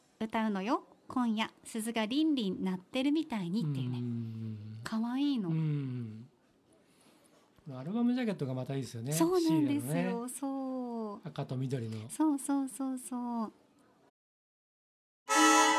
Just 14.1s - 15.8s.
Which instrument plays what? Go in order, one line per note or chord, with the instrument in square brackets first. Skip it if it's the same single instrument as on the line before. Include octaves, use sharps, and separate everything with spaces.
[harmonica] C#4 A4 [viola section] D#4 B5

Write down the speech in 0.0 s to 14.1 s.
歌うのよ。今夜、鈴がリンリン鳴ってるみたいにっていうね。ね可愛いの。うんアルバムジャケットがまたいいですよねそうなんですよ。ねそう。赤と緑のそうそうそうそう。